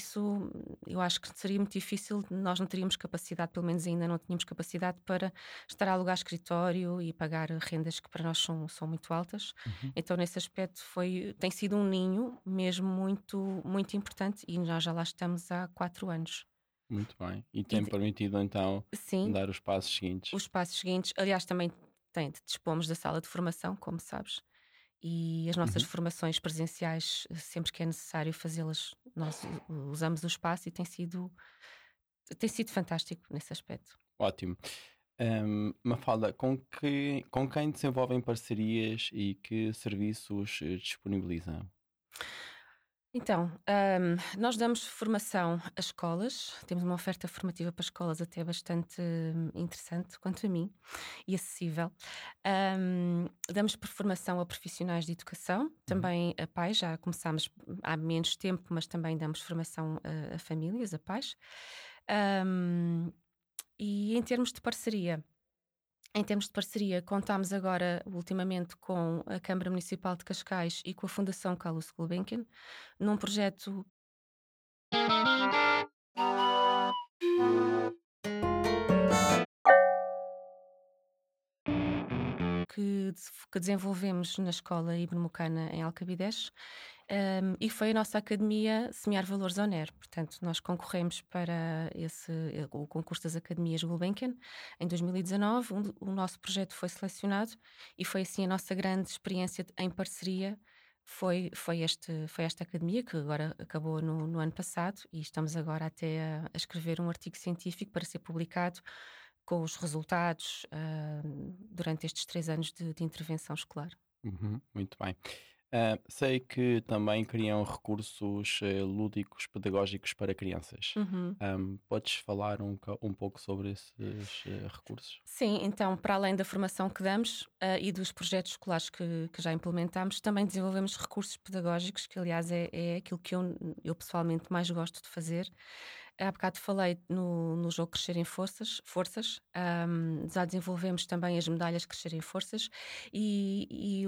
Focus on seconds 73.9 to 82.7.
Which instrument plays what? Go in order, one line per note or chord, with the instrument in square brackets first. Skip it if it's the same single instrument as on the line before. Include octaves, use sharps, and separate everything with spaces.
[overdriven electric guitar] A#3 [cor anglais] G#4
[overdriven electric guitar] A3 [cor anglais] D#4 [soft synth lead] E6
[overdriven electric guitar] C4 [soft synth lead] F6
[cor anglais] G3
[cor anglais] D4 [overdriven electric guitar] G#4 A#4
[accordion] G3 B3 [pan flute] A#5
[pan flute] B5
F4
[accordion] A2 B3
[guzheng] G#3
[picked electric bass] F1 [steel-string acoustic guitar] F4
[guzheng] A3 A#4
[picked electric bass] D1 F#3 [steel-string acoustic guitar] G3 C#5
[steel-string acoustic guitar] G2 [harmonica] A4 F#5
[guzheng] F3 B3 E4
[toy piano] C#5 E5 F#5 G5 D6
[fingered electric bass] A#1 F#2 D4
F#1 B2
F2